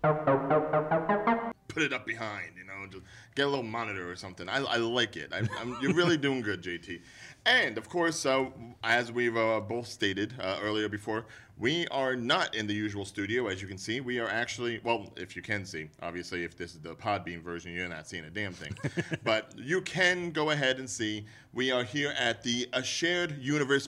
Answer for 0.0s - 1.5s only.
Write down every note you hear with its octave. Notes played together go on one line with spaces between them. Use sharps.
D#3
C#3
D#3
D#3
E3
G#3
A#3